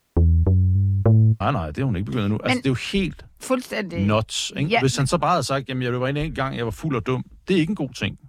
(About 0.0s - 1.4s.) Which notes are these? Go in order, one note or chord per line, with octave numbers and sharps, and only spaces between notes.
E2
F#2
G2
A2